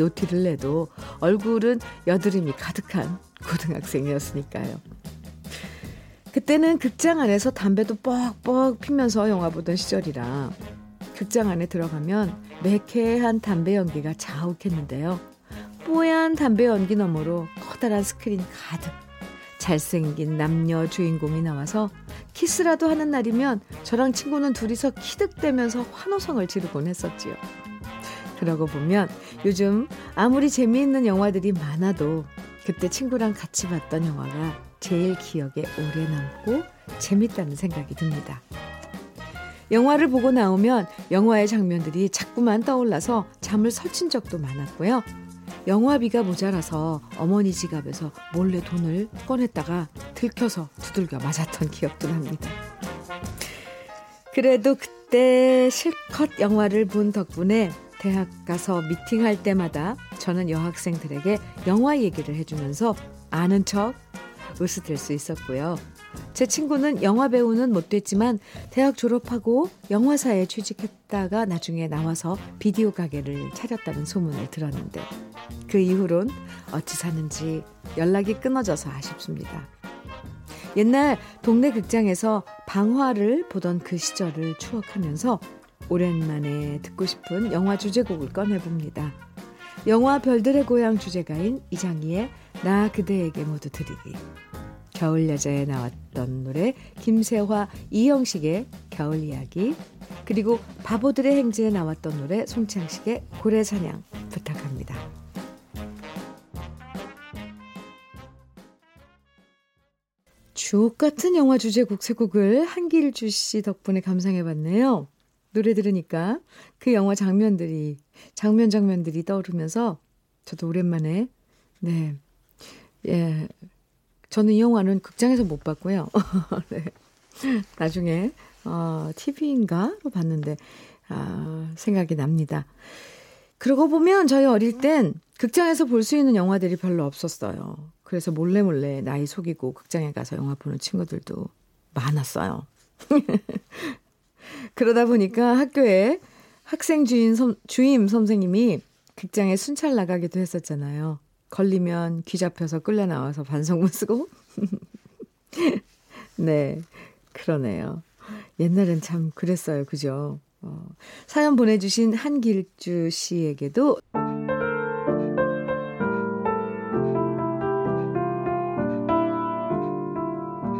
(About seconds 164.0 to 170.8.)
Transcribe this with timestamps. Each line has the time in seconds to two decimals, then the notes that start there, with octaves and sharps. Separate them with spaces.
164.14 D3 A3 A4
164.49 C5
164.61 A#4
165.06 D3 F3 A3 D5
165.38 C5
165.68 C5
166.00 A2 G3 A#4
166.45 A4
166.92 C3 F3 A3 G4
167.15 E4
167.38 E4
167.61 G4
167.85 C3 E3 G3 G4
168.15 F4
168.46 F4
168.77 A#2 G3 D4
169.09 E4
169.70 D3 G3 F4
170.16 E4
170.62 A#2 G3